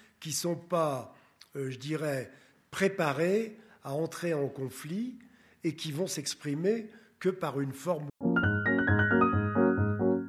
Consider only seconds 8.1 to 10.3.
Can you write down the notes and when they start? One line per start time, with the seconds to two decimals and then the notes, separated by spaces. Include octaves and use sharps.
8.21 F3 A#3 C#4
8.36 F6
8.43 G#2 F#6
8.66 F#3 A#3 C#4 A#6
8.78 F#6
8.87 G#2 G#6
8.99 F#6
9.10 F#3 A#3 C#4 F6
9.21 D#6
9.33 G#2
9.55 F#3 A#3 C#4
9.77 G#2
9.99 F#3 A#3 C#4